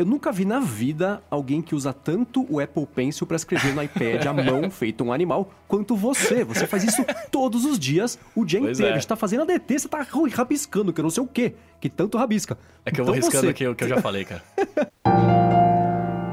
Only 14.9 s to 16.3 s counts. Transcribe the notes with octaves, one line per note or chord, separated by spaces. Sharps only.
C2 A#2 F3 G5
F5
F5